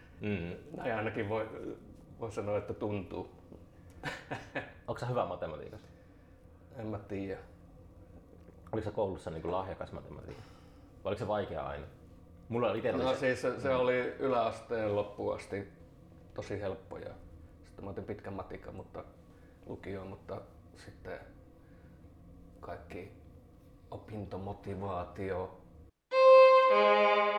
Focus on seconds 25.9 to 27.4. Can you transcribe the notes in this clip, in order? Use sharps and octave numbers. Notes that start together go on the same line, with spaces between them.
C5
G#3